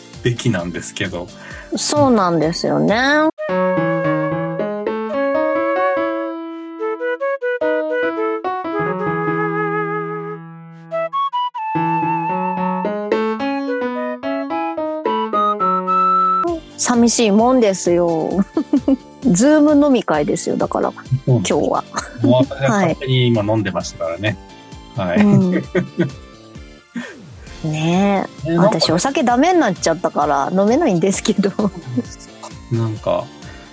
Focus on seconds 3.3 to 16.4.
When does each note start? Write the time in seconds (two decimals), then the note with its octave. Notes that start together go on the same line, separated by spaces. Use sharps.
3.38 D#5
3.49 F#3 C#5
3.77 E3
4.04 D#3
4.31 E3
4.59 G#3
4.87 A3
5.09 D#5
5.13 C#4 C#5
5.35 D#4
5.55 E4
5.76 F#4
5.97 E4
6.79 A4
7.00 B4
7.20 C#5
7.42 B4
7.61 D#4 B4
7.89 B4
8.03 E4
8.17 A4
8.44 F#4
8.64 E4
8.72 G#4
8.79 E3
8.86 F#3
8.99 G#4
9.06 E3
9.27 E3
10.92 E5
11.13 C#6
11.33 B5
11.55 B5
11.58 A5
11.75 E3
12.02 E3
12.29 F#3
12.57 F#3
12.85 G#3
13.12 A3
13.39 C#4 G#5
13.67 B4
13.81 B3
13.95 D#5
14.23 C#4 E5
14.50 E4 G#5
14.77 D#4
15.05 A3 B5
15.33 G#3 D#6
15.60 F#3 E6
15.87 E6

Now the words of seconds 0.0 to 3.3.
べきなんですけど、そうなんですよね。